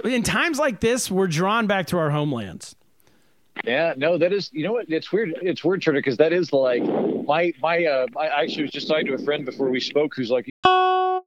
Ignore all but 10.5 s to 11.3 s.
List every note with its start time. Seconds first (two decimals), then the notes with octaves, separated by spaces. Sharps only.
10.65 F#4